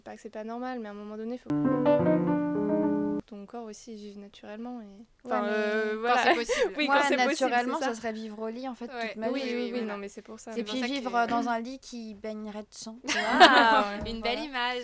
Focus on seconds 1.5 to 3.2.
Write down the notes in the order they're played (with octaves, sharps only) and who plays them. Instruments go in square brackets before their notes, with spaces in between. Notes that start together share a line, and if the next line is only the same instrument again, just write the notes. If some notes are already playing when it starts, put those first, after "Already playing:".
Already playing: [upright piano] D3
[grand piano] C4
[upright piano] B3
[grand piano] D4
[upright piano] F3
[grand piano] D#4
[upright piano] D4
G#3
[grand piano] D#4
[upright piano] D4